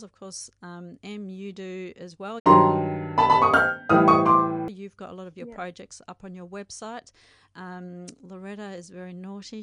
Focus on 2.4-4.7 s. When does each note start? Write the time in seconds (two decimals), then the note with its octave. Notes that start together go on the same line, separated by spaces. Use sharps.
2.46 G2 D#3 F#3 A#5 C6
3.18 A5 B5
3.30 A5 B5
3.42 C#6 D#6
3.54 F6 G6
3.89 A2 E3 G3 D#6 F6
4.08 C#6 D#6
4.26 C6 D6